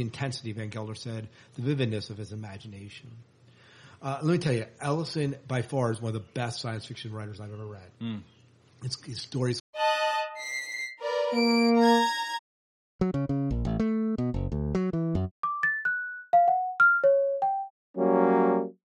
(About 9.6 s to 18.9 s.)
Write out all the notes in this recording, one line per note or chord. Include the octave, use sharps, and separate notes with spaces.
D#5 A5 F#6
B6 C7
A#4 B4 D5
A#3 D7
A#5 G#6
F#3
C#3
C#3
A#1
A1
A3
B2
F#1
D2
F#3
E3
F#2
D6
A6
F#6
F5
F#5
F6
C#5
G5
F#3 G3 A#3 C#4